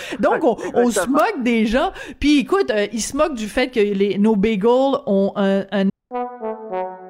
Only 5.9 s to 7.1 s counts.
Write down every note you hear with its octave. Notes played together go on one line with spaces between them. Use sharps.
B3
A3
F#3